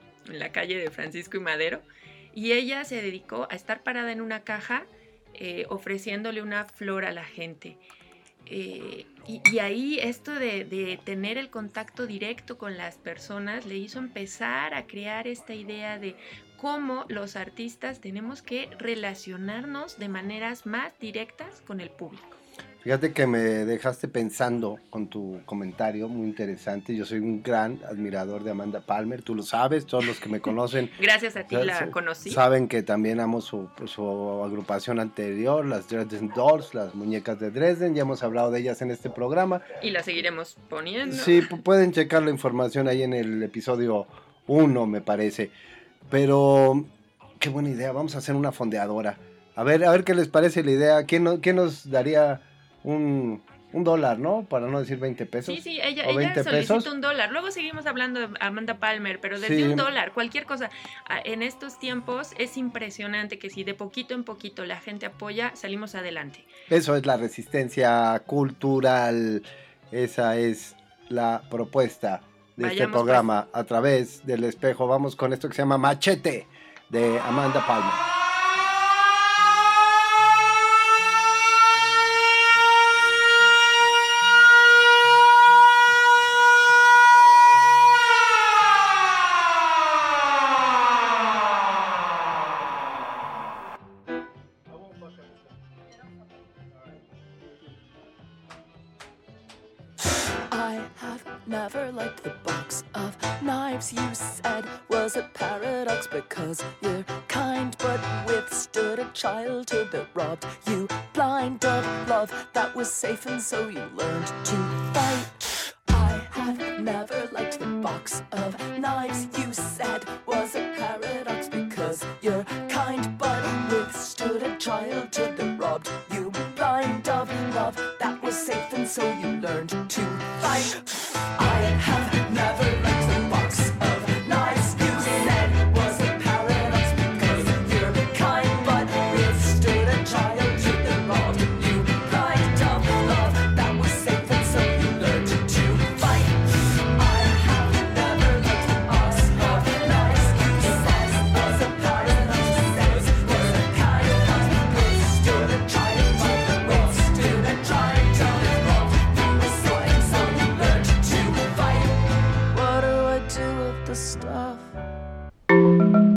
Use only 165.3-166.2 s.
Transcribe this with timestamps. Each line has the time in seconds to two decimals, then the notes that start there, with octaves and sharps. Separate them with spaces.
165.49 F3 E4 G4
165.65 F3
165.80 G#3
165.94 G#3